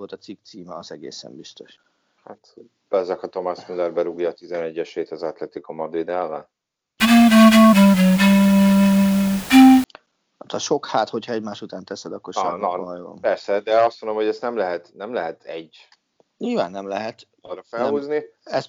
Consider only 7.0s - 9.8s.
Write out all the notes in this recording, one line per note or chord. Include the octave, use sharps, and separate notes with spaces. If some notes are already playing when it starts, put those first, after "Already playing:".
A3
A#3
A3
A3
G3
F#3
G3
C4